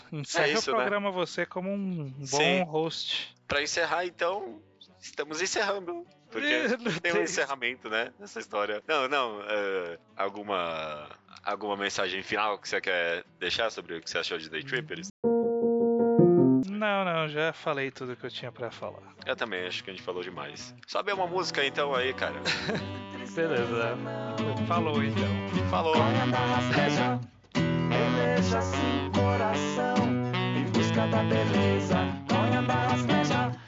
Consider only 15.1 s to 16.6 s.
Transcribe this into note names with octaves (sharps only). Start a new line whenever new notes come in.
A#3
A#3
A#3
A#3
A#3
F3
C3